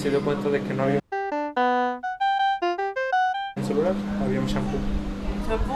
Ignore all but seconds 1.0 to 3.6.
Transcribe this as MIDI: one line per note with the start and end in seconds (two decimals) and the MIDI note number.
1.12 1.29 67
1.32 1.48 62
1.57 1.95 59
2.04 2.14 78
2.21 2.39 79
2.39 2.54 79
2.62 2.73 65
2.78 2.90 67
2.96 3.10 72
3.12 3.30 78
3.34 3.49 79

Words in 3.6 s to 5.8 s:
un celular, había un shampoo. ¿Champú?